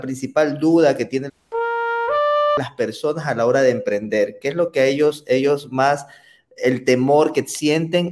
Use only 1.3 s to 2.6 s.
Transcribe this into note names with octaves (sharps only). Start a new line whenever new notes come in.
A#4
D5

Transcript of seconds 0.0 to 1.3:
principal duda que tienen